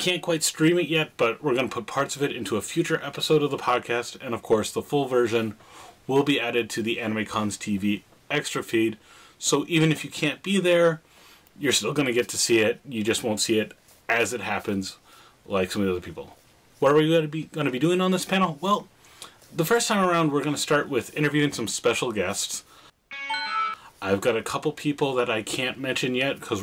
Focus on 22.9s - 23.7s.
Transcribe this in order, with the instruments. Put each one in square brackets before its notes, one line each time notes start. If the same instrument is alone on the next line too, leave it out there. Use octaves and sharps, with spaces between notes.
[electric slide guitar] C#4
[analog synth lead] A5 [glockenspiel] F#6 G7
[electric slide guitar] G#3 [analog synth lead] E6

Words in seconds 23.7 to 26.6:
I've got a couple people that I can't mention yet because